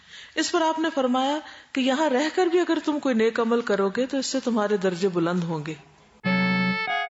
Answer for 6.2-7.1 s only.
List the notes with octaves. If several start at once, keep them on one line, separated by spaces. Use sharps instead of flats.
C2 F#3 A4 C#5
G#4 F5 F#5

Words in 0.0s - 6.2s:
اس پر آپ نے فرمایا کہ یہاں رہ کر بھی اگر تم کوئی نیک عمل کرو گے تو اس سے تمہارے درجے بلند ہوں گے۔